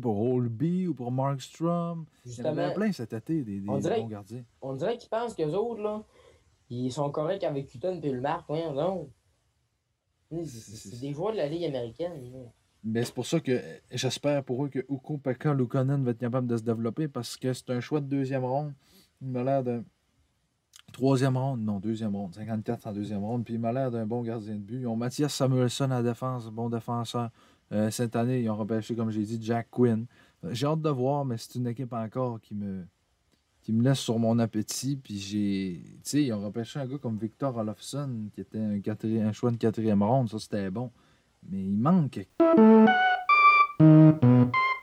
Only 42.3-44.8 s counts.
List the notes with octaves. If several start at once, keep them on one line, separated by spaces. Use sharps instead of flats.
E4
A3
F#5
D6
D#3
B2
C6